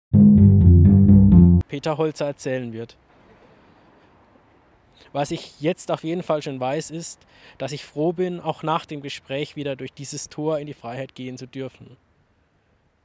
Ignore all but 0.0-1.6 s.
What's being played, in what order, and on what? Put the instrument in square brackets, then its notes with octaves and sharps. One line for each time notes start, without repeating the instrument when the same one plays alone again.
[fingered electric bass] G#2 D3 G#3
G2 G3
D3
F2 F3
D3
G2 G3
C2 G2 G3
F2 F3